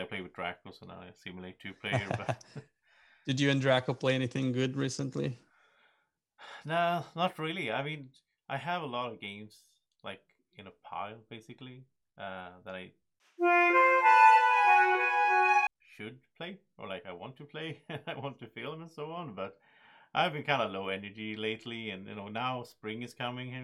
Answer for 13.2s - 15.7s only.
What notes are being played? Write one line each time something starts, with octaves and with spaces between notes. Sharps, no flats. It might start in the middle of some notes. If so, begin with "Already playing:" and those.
F4
C5
B4 A5
B4
G#5
F#4
B4 G#5
F#4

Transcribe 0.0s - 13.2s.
I play with Draco, so now I simulate two player. But did you and Draco play anything good recently? No, not really. I mean, I have a lot of games like in a pile basically uh, that I